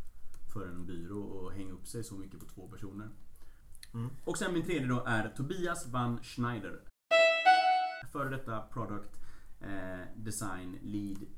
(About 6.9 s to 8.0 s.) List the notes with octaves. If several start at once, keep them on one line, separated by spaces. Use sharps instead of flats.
E5
F#5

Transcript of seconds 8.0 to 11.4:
Före detta Product eh, Design Lead